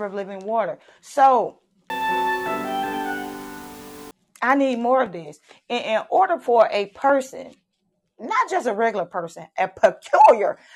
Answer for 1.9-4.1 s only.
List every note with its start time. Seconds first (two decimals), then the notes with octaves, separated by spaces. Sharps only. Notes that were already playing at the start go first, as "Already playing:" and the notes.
Already playing: F#3 C4 F#4 B4 A5
2.09 F#3 C4 F#4 B4
2.46 D3 G3 B3 E5
2.64 G5
2.83 D3 G3 B3 A5
2.94 G5
3.05 F#5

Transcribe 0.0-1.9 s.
of living water. So